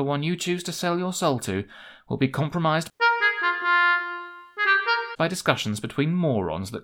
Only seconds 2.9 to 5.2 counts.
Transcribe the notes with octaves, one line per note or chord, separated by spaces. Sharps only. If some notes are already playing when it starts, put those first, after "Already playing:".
A#4
G#4
F4
F4
G#4
G4
A#4